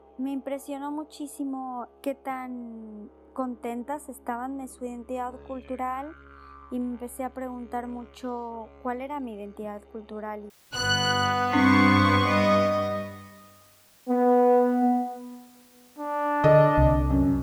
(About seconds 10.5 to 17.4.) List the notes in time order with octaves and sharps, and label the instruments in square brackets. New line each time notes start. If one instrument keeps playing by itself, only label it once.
[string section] G1 F#6 [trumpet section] B3
[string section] G2 C#6 [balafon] C4 D4 [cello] C5
[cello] G3 D#5
[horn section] B3
[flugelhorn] D4
[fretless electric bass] D3 [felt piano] A4 D#5
[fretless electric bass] C2
[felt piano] F#2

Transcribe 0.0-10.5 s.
me impresionó muchísimo qué tan contentas estaban de su identidad cultural y me empecé a preguntar mucho cuál era mi identidad cultural